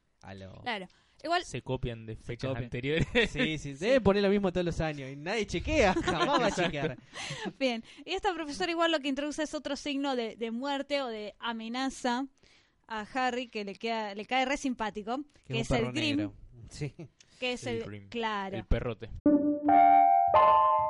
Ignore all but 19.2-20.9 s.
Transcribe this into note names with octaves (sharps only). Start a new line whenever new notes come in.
D4
F5 G5
D#5 A5 C6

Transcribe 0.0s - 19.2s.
a lo... Claro. Igual, se copian de fechas copian. anteriores. Sí, sí, deben poner lo mismo todos los años y nadie chequea, jamás va a chequear. bien. Y esta profesora igual lo que introduce es otro signo de, de muerte o de amenaza a Harry que le queda le cae re simpático, que, es el Grim, negro. Sí. que es El el, Grim. claro, El perrote.